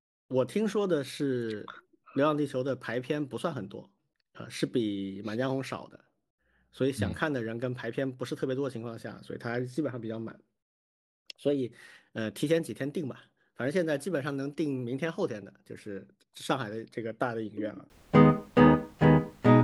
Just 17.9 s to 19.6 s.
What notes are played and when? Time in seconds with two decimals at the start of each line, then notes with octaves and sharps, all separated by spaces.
18.14 D#2 D#3 G#3 B3
18.57 D#2 D#3 G#3 B3
19.01 D#2 D#3 G#3 B3
19.45 B2 G#3 D#4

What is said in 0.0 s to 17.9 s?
我听说的是《流浪地球》的排片不算很多啊，是比《满江红》少的，所以想看的人跟排片不是特别多的情况下，所以它基本上比较满。所以，呃，提前几天定吧，反正现在基本上能定明天后天的，就是上海的这个大的影院了。